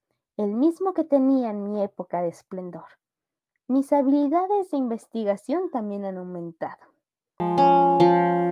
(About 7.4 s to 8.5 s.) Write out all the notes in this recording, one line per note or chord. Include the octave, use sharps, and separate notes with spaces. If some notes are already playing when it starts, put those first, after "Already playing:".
Already playing: F3 G#3
C#4
F3